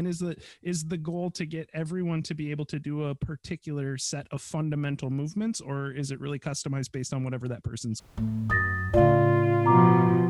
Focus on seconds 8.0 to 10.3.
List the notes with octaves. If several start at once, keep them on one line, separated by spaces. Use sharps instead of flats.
A2
F#2 D#6 A6 A#6
A2 C#3 F4 D5 F5
B2 F3 A#5 D6